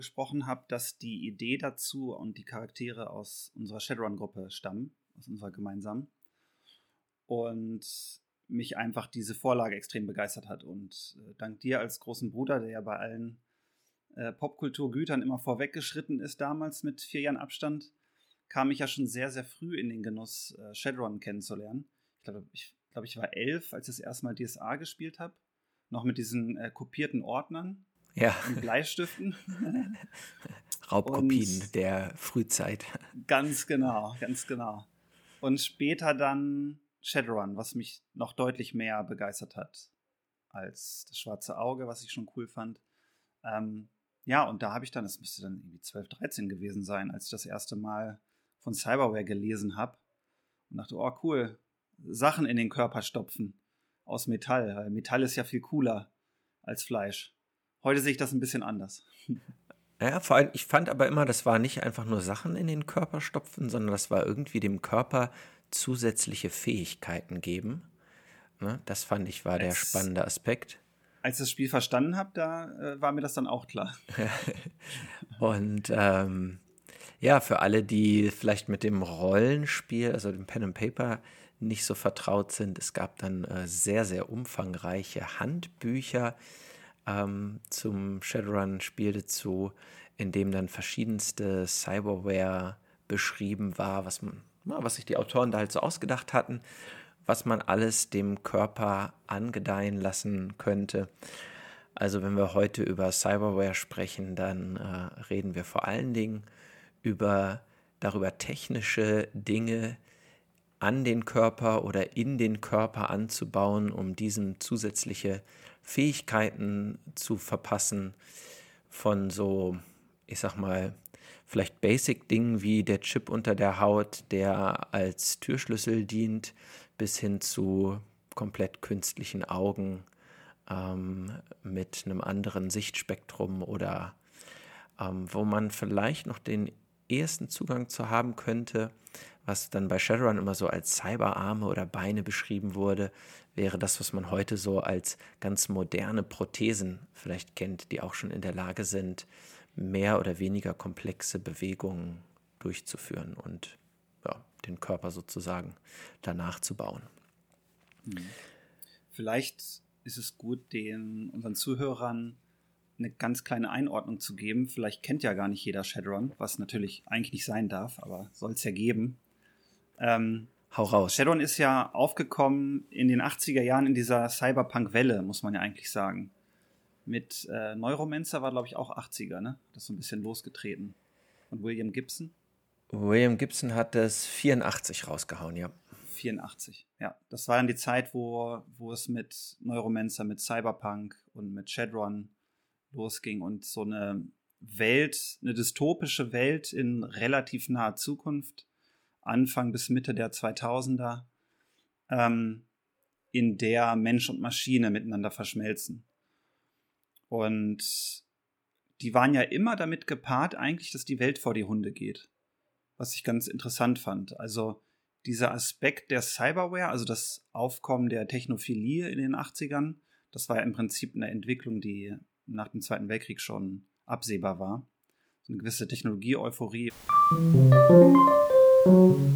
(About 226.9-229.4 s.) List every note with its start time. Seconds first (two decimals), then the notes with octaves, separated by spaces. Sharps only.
227.09 D6
227.31 E3
227.54 C3
227.72 D5
227.90 F3
228.02 C#4
228.15 C6
228.27 D5
228.50 C5
228.86 F#3
229.10 C#3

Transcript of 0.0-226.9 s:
gesprochen habe, dass die Idee dazu und die Charaktere aus unserer Shadowrun-Gruppe stammen, aus unserer gemeinsamen. Und mich einfach diese Vorlage extrem begeistert hat. Und äh, dank dir als großen Bruder, der ja bei allen äh, Popkulturgütern immer vorweggeschritten ist, damals mit vier Jahren Abstand, kam ich ja schon sehr, sehr früh in den Genuss, äh, Shadowrun kennenzulernen. Ich glaube, ich, glaub, ich war elf, als ich das erste Mal DSA gespielt habe noch mit diesen äh, kopierten Ordnern. Ja. Und Bleistiften. Raubkopien und der Frühzeit. Ganz genau, ganz genau. Und später dann Shadowrun, was mich noch deutlich mehr begeistert hat als das schwarze Auge, was ich schon cool fand. Ähm, ja, und da habe ich dann, es müsste dann irgendwie 12, 13 gewesen sein, als ich das erste Mal von Cyberware gelesen habe und dachte, oh cool, Sachen in den Körper stopfen aus Metall. Metall ist ja viel cooler als Fleisch. Heute sehe ich das ein bisschen anders. Ja, vor allem, ich fand aber immer, das war nicht einfach nur Sachen in den Körper stopfen, sondern das war irgendwie dem Körper zusätzliche Fähigkeiten geben. Ne? Das fand ich war als, der spannende Aspekt. Als ich das Spiel verstanden habe, da äh, war mir das dann auch klar. Und ähm, ja, für alle, die vielleicht mit dem Rollenspiel, also dem Pen and Paper nicht so vertraut sind. Es gab dann äh, sehr, sehr umfangreiche Handbücher ähm, zum Shadowrun-Spiel dazu, in dem dann verschiedenste Cyberware beschrieben war, was, man, na, was sich die Autoren da halt so ausgedacht hatten, was man alles dem Körper angedeihen lassen könnte. Also wenn wir heute über Cyberware sprechen, dann äh, reden wir vor allen Dingen über darüber technische Dinge, an den Körper oder in den Körper anzubauen, um diesem zusätzliche Fähigkeiten zu verpassen von so, ich sag mal, vielleicht Basic-Dingen wie der Chip unter der Haut, der als Türschlüssel dient, bis hin zu komplett künstlichen Augen ähm, mit einem anderen Sichtspektrum oder ähm, wo man vielleicht noch den ehesten Zugang zu haben könnte, was dann bei Shadowrun immer so als Cyberarme oder Beine beschrieben wurde, wäre das, was man heute so als ganz moderne Prothesen vielleicht kennt, die auch schon in der Lage sind, mehr oder weniger komplexe Bewegungen durchzuführen und ja, den Körper sozusagen danach zu bauen. Hm. Vielleicht ist es gut, den unseren Zuhörern eine ganz kleine Einordnung zu geben. Vielleicht kennt ja gar nicht jeder Shadowrun, was natürlich eigentlich nicht sein darf, aber soll es ja geben. Ähm, Hau raus. Shadowrun ist ja aufgekommen in den 80er Jahren in dieser Cyberpunk-Welle, muss man ja eigentlich sagen. Mit äh, Neuromancer war, glaube ich, auch 80er, ne? Das ist so ein bisschen losgetreten. Und William Gibson? William Gibson hat das 84 rausgehauen, ja. 84, ja. Das war dann die Zeit, wo, wo es mit Neuromancer, mit Cyberpunk und mit Shadowrun losging und so eine Welt, eine dystopische Welt in relativ naher Zukunft, Anfang bis Mitte der 2000er, ähm, in der Mensch und Maschine miteinander verschmelzen. Und die waren ja immer damit gepaart eigentlich, dass die Welt vor die Hunde geht. Was ich ganz interessant fand. Also dieser Aspekt der Cyberware, also das Aufkommen der Technophilie in den 80ern, das war ja im Prinzip eine Entwicklung, die nach dem Zweiten Weltkrieg schon absehbar war. So eine gewisse Technologie-Euphorie